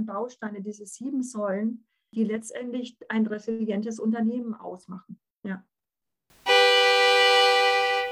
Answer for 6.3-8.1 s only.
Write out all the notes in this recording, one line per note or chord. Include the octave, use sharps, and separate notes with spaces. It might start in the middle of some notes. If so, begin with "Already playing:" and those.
G4 B4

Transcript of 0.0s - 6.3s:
Bausteine, diese sieben Säulen, die letztendlich ein resilientes Unternehmen ausmachen. Ja.